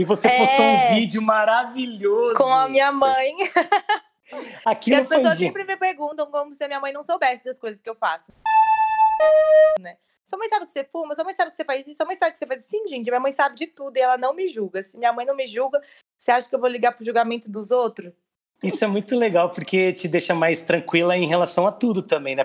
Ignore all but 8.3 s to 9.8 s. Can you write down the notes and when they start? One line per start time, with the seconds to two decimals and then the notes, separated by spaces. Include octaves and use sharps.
8.46 A5
9.20 D#5